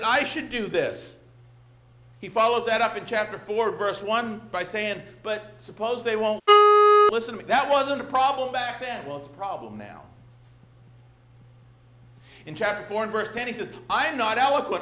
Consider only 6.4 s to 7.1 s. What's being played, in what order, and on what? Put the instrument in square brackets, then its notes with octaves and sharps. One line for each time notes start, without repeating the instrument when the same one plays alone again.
[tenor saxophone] G#4